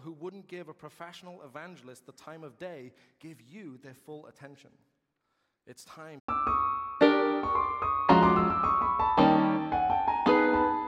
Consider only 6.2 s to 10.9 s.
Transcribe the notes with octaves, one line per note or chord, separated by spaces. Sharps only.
D6 E6
C#6 D#6
D4 G4 A#4
C#6
C6 D6
C#6 D#6
F3 G#3 C#4 F#4 A#5 C6
C6 D6
D6 E6
D6 E6
C#6 D#6
B5 C#6
A5 B5
D#3 G3 A#3 C#4 G5 A5
F#5 G#5
G5 A5
G#5 A#5
B3 D#4 G#4 B4 A5 B5
A5 B5